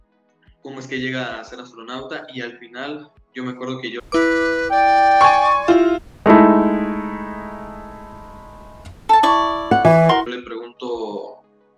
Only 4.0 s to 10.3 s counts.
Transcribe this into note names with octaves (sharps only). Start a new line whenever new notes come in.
E4 B4 D6
D5 G5
G#5 C6 C#6
E4 F4 G4 E5
G#3 A3 D#4 E4
A4 A5
E4 D5 C#6
F#5
E3
F#4 A#4 C6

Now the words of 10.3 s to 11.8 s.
le pregunto,